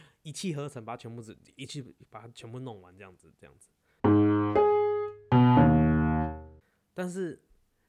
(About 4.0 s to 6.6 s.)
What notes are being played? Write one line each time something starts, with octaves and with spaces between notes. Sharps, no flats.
G#2
G#4
B2
D#2